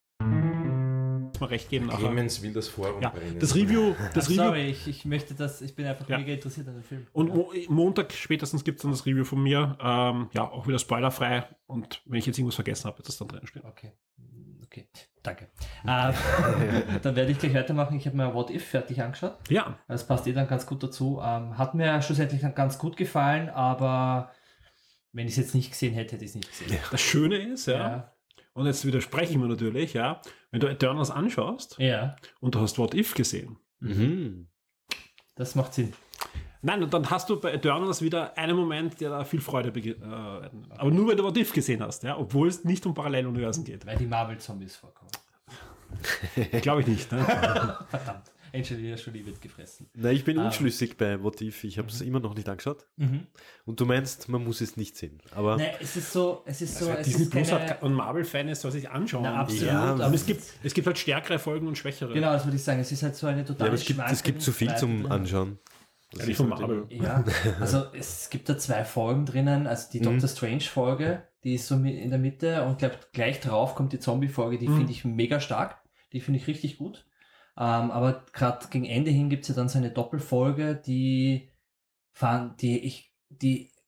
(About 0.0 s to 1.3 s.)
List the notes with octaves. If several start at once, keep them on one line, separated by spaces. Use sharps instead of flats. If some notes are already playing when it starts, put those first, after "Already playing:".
A2
D#3
E3
E3
C3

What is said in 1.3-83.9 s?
es mal recht geben. Clemens will das Forum Ja, das Review, das Review. Sorry, ich, ich möchte das, ich bin einfach Ja. mega interessiert an dem Film. Und ja. Mo Montag spätestens gibt es dann das Review von mir. Ähm, ja, auch wieder spoilerfrei. Und wenn ich jetzt irgendwas vergessen habe, wird das dann drin stehen. Okay. Okay. Danke. Äh, dann werde ich gleich weitermachen. Ich habe mir What If fertig angeschaut. Ja, Das passt eh dann ganz gut dazu. Ähm, hat mir schlussendlich dann ganz gut gefallen, aber wenn ich es jetzt nicht gesehen hätte, hätte ich es nicht gesehen. das Schöne ist, ja, Ja. und jetzt widerspreche ich mir natürlich, ja, wenn du Eternals anschaust ja, und du hast What If gesehen, Mhm. das macht Sinn. Nein, und dann hast du bei Eternals wieder einen Moment, der da viel Freude beginnt. Äh, aber nur, wenn du What If gesehen hast, ja, obwohl es nicht um Paralleluniversen geht. Weil die Marvel-Zombies vorkommen. Glaube ich nicht. Ne? Verdammt. Angelina Jolie wird gefressen. Na, ich bin Ah. unschlüssig bei If. Ich habe es immer noch nicht angeschaut. Mhm. Und du meinst, man muss es nicht sehen. Aber Ne, es ist so, es ist so, Also es Disney ist Plus keine, hat und Marvel-Fan ist, soll sich anschauen. Na, absolut. Ja, Und es gibt, es gibt halt stärkere Folgen und schwächere. Genau, das würde ich sagen. Es ist halt so eine ja, totale aber es gibt, es gibt zu viel zum Anschauen. Das Ja, von halt Marvel. Ja, also es gibt da zwei Folgen drinnen, also die Mhm. Doctor Strange Folge, die ist so in der Mitte und glaub, gleich drauf kommt die Zombie Folge, die Mhm. finde ich mega stark, die finde ich richtig gut. Ähm, aber gerade gegen Ende hin gibt's ja dann so eine Doppelfolge, die fand, die ich, die,